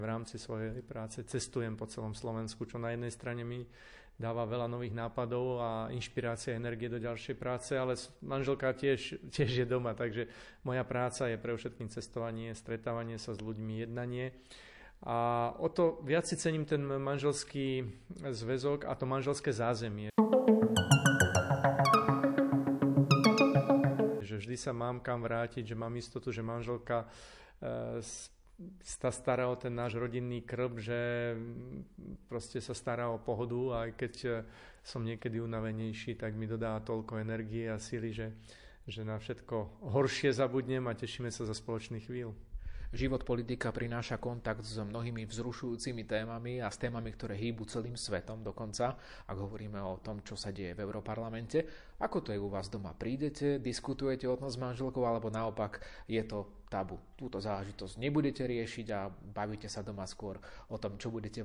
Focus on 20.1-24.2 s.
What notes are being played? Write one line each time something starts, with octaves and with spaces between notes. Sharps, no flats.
A3
C4
A3
A#2
F#2 F#6
C#3 F6
C#3 F#6
F#2 F#6
F#2 F6
C#3
C#3
C#3
C#6
A3 D#6
C#3
C#4
C#4
C#3
C#3
C#3
C#3
C#3 D#6
A3 C#6
C#4 D#6
C#3
C#4
C#3
A3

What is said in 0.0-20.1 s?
rámci svojej práce cestujem po celom Slovensku, čo na jednej strane mi dáva veľa nových nápadov a inšpirácia energie do ďalšej práce, ale manželka tiež, tiež je doma, takže moja práca je pre všetkým cestovanie, stretávanie sa s ľuďmi, jednanie. A o to viac si cením ten manželský zväzok a to manželské zázemie,